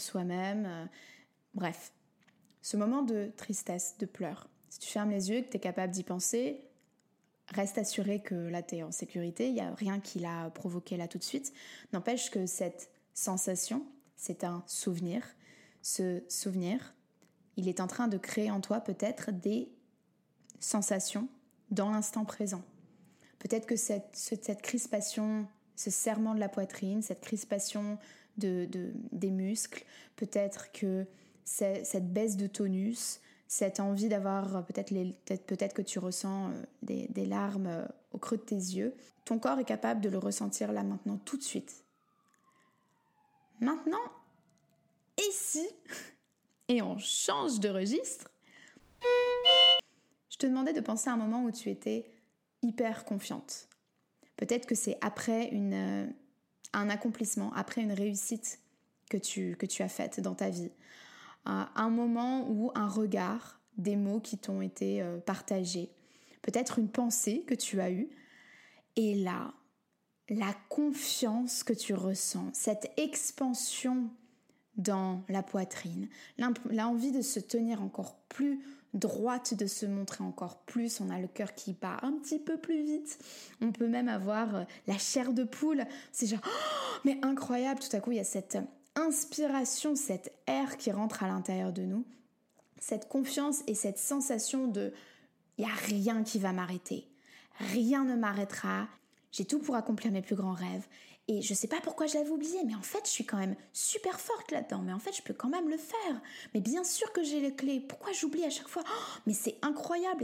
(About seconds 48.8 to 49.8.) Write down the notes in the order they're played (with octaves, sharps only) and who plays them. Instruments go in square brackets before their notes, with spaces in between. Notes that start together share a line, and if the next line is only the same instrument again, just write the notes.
[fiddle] B4
[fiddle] C5 F5 [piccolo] F#7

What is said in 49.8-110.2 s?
je te demandais de penser à un moment où tu étais hyper confiante. Peut-être que c'est après une, euh, un accomplissement, après une réussite que tu, que tu as faite dans ta vie. un moment où un regard, des mots qui t'ont été euh, partagés, peut-être une pensée que tu as eue. Et là, la confiance que tu ressens, cette expansion dans la poitrine, l'envie de se tenir encore plus droite, de se montrer encore plus, on a le cœur qui bat un petit peu plus vite, on peut même avoir euh, la chair de poule, c'est genre, oh, mais incroyable, tout à coup il y a cette inspiration, cet air qui rentre à l'intérieur de nous, cette confiance et cette sensation de, il n'y a rien qui va m'arrêter, rien ne m'arrêtera, j'ai tout pour accomplir mes plus grands rêves. Et je sais pas pourquoi je l'avais oublié, mais en fait, je suis quand même super forte là-dedans. Mais en fait, je peux quand même le faire. Mais bien sûr que j'ai les clés. Pourquoi j'oublie à chaque fois? Oh, Mais c'est incroyable.